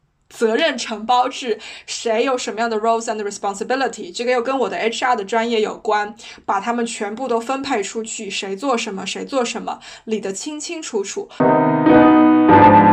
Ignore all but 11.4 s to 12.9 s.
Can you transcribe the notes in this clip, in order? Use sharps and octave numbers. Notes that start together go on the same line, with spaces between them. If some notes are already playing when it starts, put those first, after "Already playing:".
Already playing: C3 D#3 B3 D#4
B2 B3 D#4
G#2 F3 B3 D4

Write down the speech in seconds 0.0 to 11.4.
责任承包制，谁有什么样的 roles and responsibility，这个又跟我的 HR 的专业有关，把他们全部都分配出去，谁做什么，谁做什么，理得清清楚楚。